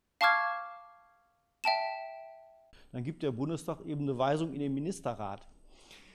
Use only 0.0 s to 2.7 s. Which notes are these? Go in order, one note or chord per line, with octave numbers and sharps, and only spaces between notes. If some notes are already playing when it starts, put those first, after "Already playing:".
F5 A5 C#6 D6 F6 G#6
E5 G5 A5 E7